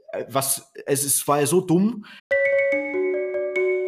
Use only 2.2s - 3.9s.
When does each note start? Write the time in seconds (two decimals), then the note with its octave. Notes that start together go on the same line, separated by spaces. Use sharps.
2.31 C#5 B6
2.45 C#7
2.52 C#5
2.59 C#7
2.72 D4 C#7
2.94 F#4
3.14 D5
3.34 D5
3.56 F#4 C#7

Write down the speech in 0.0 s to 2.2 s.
äh, was es ist war ja so dumm,